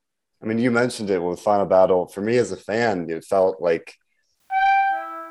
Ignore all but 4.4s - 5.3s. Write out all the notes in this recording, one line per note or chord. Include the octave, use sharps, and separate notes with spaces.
G5
E4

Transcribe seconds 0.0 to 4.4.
I mean, you mentioned it with Final Battle. For me as a fan, it felt like